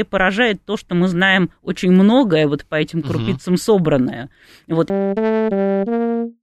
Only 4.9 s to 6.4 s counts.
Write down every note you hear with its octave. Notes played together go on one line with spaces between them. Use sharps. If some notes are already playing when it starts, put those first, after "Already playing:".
Already playing: G3
A3
G3
A#3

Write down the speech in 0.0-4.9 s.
поражает то, что мы знаем очень многое вот по этим крупицам угу. собранное. Вот